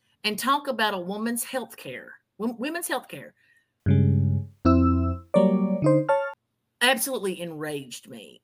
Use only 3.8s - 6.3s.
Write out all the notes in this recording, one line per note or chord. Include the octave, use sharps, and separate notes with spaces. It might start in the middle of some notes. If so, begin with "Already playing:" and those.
G2 C#3 G#3
F2 C4 E4 E6
F#3 G3 A#3 A#4 C#5 D5
D3 D#4 C5
C#5 A5 F6